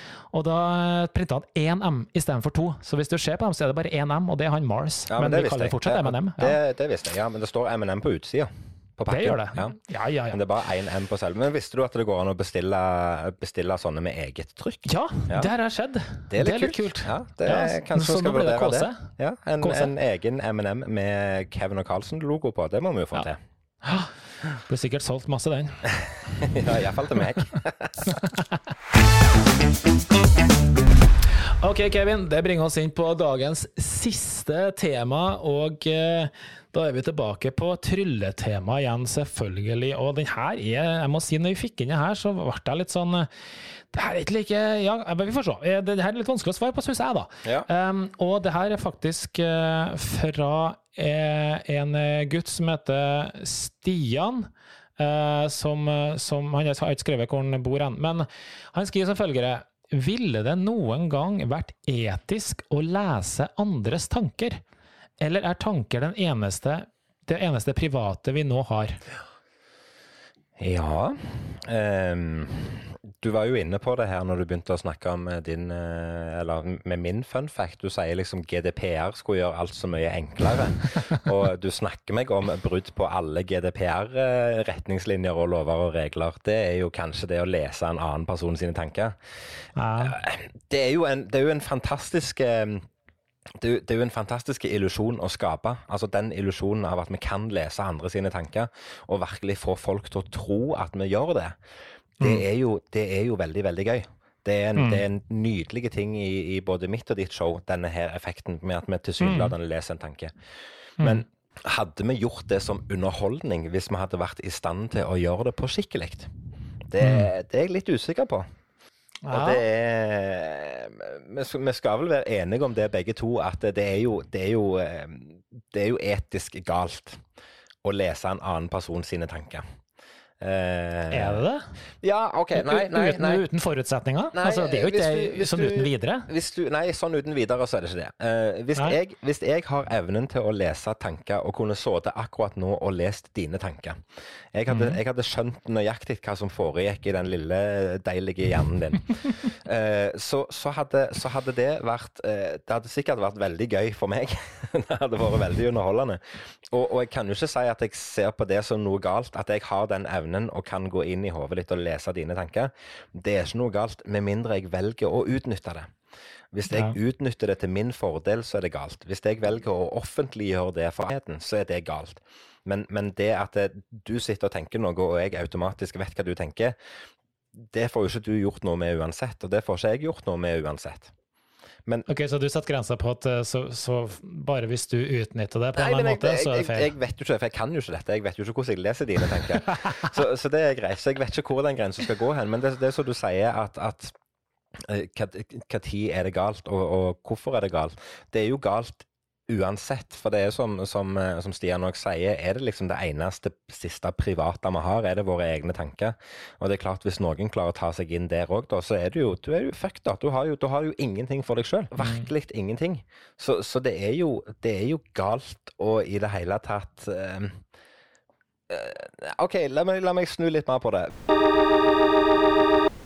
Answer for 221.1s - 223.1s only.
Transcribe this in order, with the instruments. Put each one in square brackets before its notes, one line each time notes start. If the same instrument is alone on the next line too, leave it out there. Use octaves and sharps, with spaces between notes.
[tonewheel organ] D#4 G4 G#4 D#5 A#5 D6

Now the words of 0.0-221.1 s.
Og da printa han én M istedenfor to. Så hvis du ser på dem, så er det bare én M, og det er han Mars. ja men det vi kaller det fortsatt Ja, M&M. Det, det visste jeg, ja. Men det står M&M på utsida. På det gjør det. Ja. Ja, ja, ja. Men det er bare én M på selve. Men visste du at det går an å bestille, bestille sånne med eget trykk? Ja, Ja. det har skjedd. Det er litt, kult. Ja, det Ja, er, kanskje vi skal vurdere det det. Ja, en, en egen M&M med Kevin og Carlsen-logo på. Det må vi jo få Ja. til. Blir sikkert solgt masse, den. Ja, Iallfall til meg. Ok, Kevin, det bringer oss inn på dagens siste tema, og eh, da er vi tilbake på trylletema igjen, selvfølgelig. Og den her er, jeg må si, når vi fikk inn den her, så ble jeg litt sånn Det her er ikke like Ja, vi får se. Eh, Det her er litt vanskelig å svare på, syns jeg, da. Ja. Um, og det her er faktisk uh, fra eh, en gutt som heter Stian. Uh, som, som Han har ikke skrevet hvor han bor hen, men han skriver som følger Ville det noen gang vært etisk å lese andres tanker? Eller er tanker den eneste, det eneste private vi nå har? Ja um, Du var jo inne på det her når du begynte å snakke om eh, din eh, Eller med min fun fact. Du sier liksom GDPR skulle gjøre alt så mye enklere. og du snakker meg om brudd på alle GDPR-retningslinjer og lover og regler. Det er jo kanskje det å lese en annen person sine tanker. Ja. Det er jo en, det er jo en fantastisk eh, det er, jo, en fantastisk illusjon å skape. Altså Den illusjonen av at vi kan lese andre sine tanker, og virkelig få folk til å tro at vi gjør det, det, er, jo, det er jo veldig, veldig gøy. Det er en, det er en nydelig ting i, i både mitt og ditt show, denne her effekten med at vi tilsynelatende leser en tanke. Men hadde vi gjort det som underholdning hvis vi hadde vært i stand til å gjøre det på skikkelig? Det, det er jeg litt usikker på. Og det er vi skal- vel være enige om det begge to, at det er jo, det er jo, eh, det er jo etisk galt å lese en annen person sine tanker. Eh, Er det det? Ja, OK. Nei, nei, uten, nei. uten forutsetninger? Nei, altså, det er jo ikke du, det sånn du- uten videre. Hvis du, nei, sånn uten videre så er det ikke det. Eh, hvis, jeg, hvis jeg har evnen til å lese tanker og kunne sittet akkurat nå og lest dine tanker Jeg hadde, mm. jeg hadde skjønt nøyaktig hva som foregikk i den lille, deilige hjernen din. Eh, så, så, hadde, så hadde det vært eh, Det hadde sikkert vært veldig gøy for meg. det hadde vært veldig underholdende. Og, og jeg kan jo ikke si at jeg ser på det som noe galt, at jeg har den evnen og kan gå inn i hodet ditt og lese dine tanker. Det er ikke noe galt, med mindre jeg velger å utnytte det. Hvis jeg Ja. utnytter det til min fordel, så er det galt. Hvis jeg velger å offentliggjøre det for allmennheten, så er det galt. Men, men det at det, du sitter og tenker noe, og jeg automatisk vet hva du tenker, det får jo ikke du gjort noe med uansett, og det får ikke jeg gjort noe med uansett. Men Ok, Så du setter grensa på at eh, så, så bare hvis du utnytter det på Nei, en annen måte, så er det feil? jeg vet jo ikke, for jeg kan jo ikke dette. Jeg vet jo ikke hvordan jeg leser dine tanker. Så, så det er greit. Så jeg vet ikke hvor den grensa skal gå hen. Men det, det er som du sier, at, at eh, hva tid er det galt, og, og hvorfor er det galt? Det er jo galt uansett. For det er som, som, eh, som Stian òg sier, er det liksom det eneste siste private vi har, er det våre egne tanker. Og det er klart, hvis noen klarer å ta seg inn der òg, så er du jo, du er jo fucked, da. Du har jo, du har jo ingenting for deg sjøl. Virkelig ingenting. Så, så det, er jo, det er jo galt å i det hele tatt eh, eh, OK, la meg, la meg snu litt mer på det.